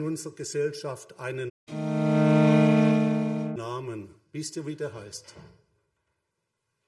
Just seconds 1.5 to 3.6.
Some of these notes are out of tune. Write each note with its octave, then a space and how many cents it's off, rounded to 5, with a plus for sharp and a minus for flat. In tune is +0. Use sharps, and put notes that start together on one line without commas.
D#3 -20 A3 +0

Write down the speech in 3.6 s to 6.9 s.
Namen. Wisst ihr, wie der heißt?